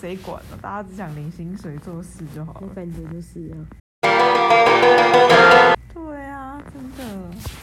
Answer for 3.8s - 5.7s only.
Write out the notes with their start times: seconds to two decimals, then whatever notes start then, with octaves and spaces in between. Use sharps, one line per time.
4.03 A#2 G3 A#3
4.19 B3
4.35 A#3
4.50 A#3
4.66 A#2 G3 A#3 B3
4.82 B3
4.98 A#3
5.14 B3
5.29 F2 C3 F3 A3 A#3
5.51 B3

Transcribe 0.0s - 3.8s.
谁管呢？大家只想领薪水做事就好了。我感觉就是啊。